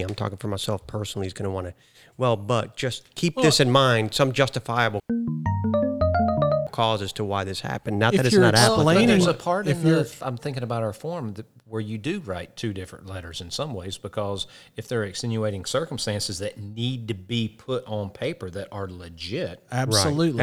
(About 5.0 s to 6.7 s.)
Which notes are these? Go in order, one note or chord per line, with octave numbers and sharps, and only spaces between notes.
A#3
D#3
G2 A#5
A3
D5
C4
F2 D#5
F5
A3
D#5
D3 D5
D#5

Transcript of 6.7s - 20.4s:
cause as to why this happened. Not that it's not explaining- applicable. But there's a what- part if in the, I'm thinking about our form that, where you do write two different letters in some ways because if there are extenuating circumstances that need to be put on paper that are legit, Absolutely.